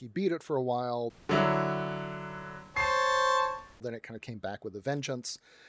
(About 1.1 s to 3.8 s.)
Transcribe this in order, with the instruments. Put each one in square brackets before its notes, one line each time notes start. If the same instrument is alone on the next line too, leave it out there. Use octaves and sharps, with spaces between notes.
[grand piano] D3 F#3 E4
[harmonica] C5 C#5 A5 [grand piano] C7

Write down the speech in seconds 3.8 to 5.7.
Then it kind of came back with a vengeance.